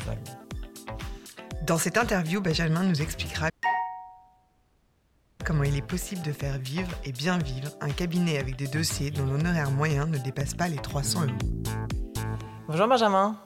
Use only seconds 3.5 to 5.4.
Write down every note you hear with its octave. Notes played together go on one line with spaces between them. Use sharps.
F#5 A#5 A#6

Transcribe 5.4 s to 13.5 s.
comment il est possible de faire vivre et bien vivre un cabinet avec des dossiers dont l'honoraire moyen ne dépasse pas les 300 euros. Bonjour Benjamin,